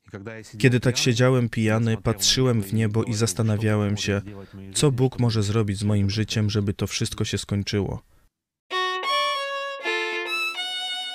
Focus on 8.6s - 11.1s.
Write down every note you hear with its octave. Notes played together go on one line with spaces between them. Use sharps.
F#4
D5 C#6
C#5
F4 A4
E6
F#5